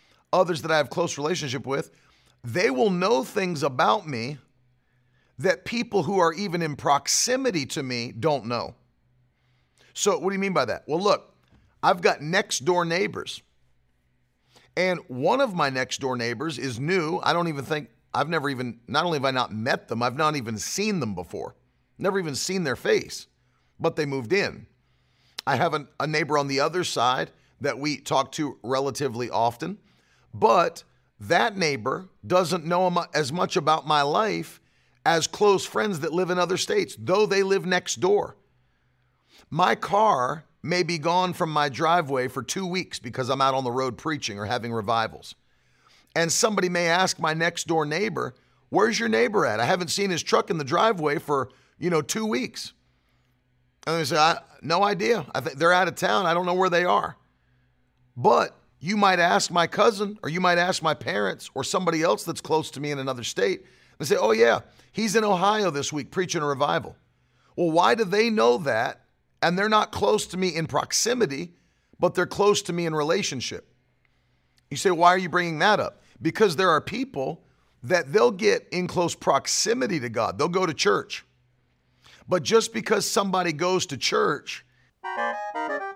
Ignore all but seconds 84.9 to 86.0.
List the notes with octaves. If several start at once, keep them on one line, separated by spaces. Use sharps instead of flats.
F#4 G5 A#5 B5
A#3 C5 D5 G#5 B5 C6
D#5 G#5
D#4 A#4 D#5 F5 A#5 B5
C#4 G#4 D5 D#5
G4 G5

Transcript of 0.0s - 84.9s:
Others that I have close relationship with, they will know things about me that people who are even in proximity to me don't know. So, what do you mean by that? Well, look, I've got next door neighbors. And one of my next door neighbors is new. I don't even think, I've never even, not only have I not met them, I've not even seen them before, never even seen their face, but they moved in. I have a, a neighbor on the other side that we talk to relatively often, but that neighbor doesn't know as much about my life as close friends that live in other states, though they live next door. My car may be gone from my driveway for two weeks because I'm out on the road preaching or having revivals. And somebody may ask my next door neighbor, Where's your neighbor at? I haven't seen his truck in the driveway for, you know, two weeks. And they say, I, No idea. I think they're out of town. I don't know where they are. But you might ask my cousin, or you might ask my parents, or somebody else that's close to me in another state. They say, Oh, yeah, he's in Ohio this week preaching a revival. Well, why do they know that? And they're not close to me in proximity, but they're close to me in relationship. You say, Why are you bringing that up? Because there are people that they'll get in close proximity to God, they'll go to church. But just because somebody goes to church